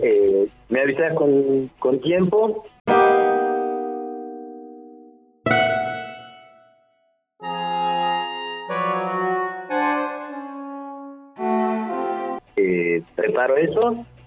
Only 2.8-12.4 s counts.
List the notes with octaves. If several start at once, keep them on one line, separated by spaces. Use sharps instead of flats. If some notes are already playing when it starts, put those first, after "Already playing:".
A#3 B3 D#4 G4
E5 F#5
F3 C4 G#4 A#5
F3 F#3 B4 C#5 D5
F#4
D4 C5 F#5 G#5 A5
C#4
A3 F#4
C4 F4 G4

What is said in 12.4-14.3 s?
eh, preparo eso